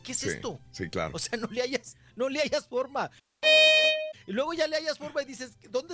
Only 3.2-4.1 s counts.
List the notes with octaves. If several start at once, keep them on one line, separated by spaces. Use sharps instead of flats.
D#5